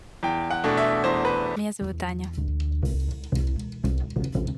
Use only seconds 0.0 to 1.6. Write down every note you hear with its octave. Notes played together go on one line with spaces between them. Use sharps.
E2 G5
F#5
B2 A3 D4
E5
E2 C5
B4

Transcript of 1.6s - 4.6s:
Меня зовут Аня.